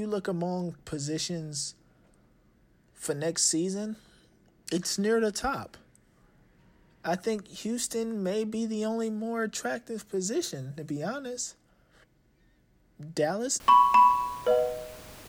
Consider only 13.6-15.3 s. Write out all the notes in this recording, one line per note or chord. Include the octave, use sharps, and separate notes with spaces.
B5 C#6
B5 C#6
B4 D#5 F#5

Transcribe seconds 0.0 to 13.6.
you look among positions for next season, it's near the top. I think Houston may be the only more attractive position, to be honest. Dallas